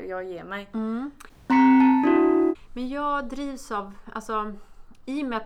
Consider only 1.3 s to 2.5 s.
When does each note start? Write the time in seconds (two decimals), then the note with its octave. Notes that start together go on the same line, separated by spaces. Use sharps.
1.50 C4 A#5 C6 B6 C#7
1.80 A5
2.04 D4 E4 F#4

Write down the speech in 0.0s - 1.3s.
jag ger mig. Mm.